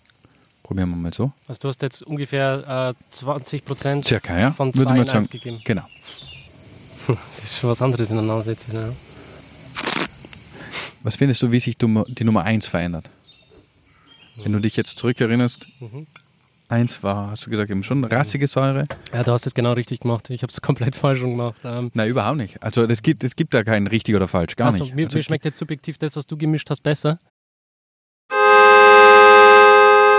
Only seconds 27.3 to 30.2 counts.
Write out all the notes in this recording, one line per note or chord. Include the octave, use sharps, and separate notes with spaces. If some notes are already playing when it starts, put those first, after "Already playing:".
G#4 C5